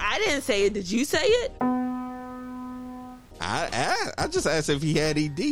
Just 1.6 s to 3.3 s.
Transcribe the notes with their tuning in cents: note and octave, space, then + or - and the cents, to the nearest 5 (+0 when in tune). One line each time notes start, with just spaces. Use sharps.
B3 +30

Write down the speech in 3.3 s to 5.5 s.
I I, I just asked if he had ED.